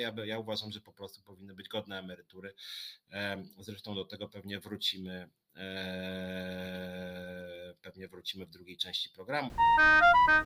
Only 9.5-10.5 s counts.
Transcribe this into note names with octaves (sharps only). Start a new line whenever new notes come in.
A#5
D#4
F5
B5
D#4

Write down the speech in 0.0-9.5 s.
Ja, by, ja uważam, że po prostu powinny być godne emerytury. Zresztą do tego pewnie wrócimy pewnie wrócimy w drugiej części programu.